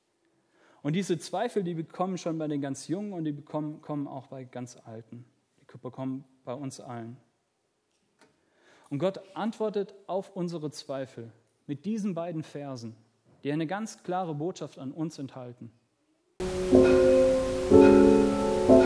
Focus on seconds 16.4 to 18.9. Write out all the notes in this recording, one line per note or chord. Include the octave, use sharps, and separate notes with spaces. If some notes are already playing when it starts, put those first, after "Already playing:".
Already playing: F#3
C4 F#4 C5
G#3 C#4 F#4 A4
C4 F#4 A4 C5 E5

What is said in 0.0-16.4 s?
Und diese Zweifel, die bekommen schon bei den ganz Jungen und die bekommen, kommen auch bei ganz Alten. Die bekommen bei uns allen. Und Gott antwortet auf unsere Zweifel mit diesen beiden Versen die eine ganz klare Botschaft an uns enthalten.